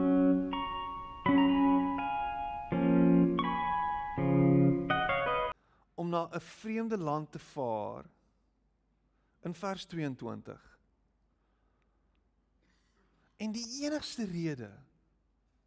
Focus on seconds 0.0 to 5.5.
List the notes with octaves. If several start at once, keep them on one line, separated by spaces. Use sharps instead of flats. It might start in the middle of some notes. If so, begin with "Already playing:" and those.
Already playing: F#3 C#4
A#5 C#6
F#3 C#4 B5
A#5
G#5 B5
F5 G#5
F3 A#3 C#4
C#6
G#5 B5
C#3 F3
D#5 F#5
C#5 F5
B4 D#5